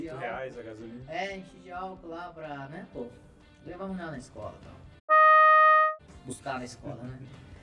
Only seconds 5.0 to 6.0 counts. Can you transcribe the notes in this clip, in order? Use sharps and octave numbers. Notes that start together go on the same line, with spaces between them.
D#5